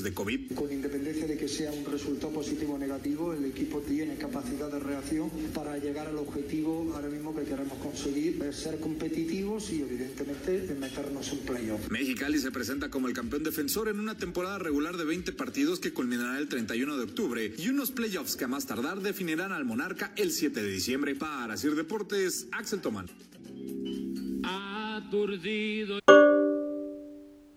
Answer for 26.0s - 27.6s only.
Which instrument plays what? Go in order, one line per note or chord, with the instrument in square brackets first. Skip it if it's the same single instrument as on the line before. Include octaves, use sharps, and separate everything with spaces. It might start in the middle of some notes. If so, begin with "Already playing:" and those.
[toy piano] D4 G4 C5 D5 D6